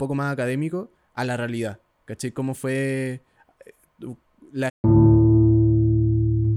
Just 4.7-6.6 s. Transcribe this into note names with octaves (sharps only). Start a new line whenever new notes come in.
D2 A2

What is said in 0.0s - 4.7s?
poco más académico a la realidad? ¿Cachai? ¿Cómo fue? ¿Las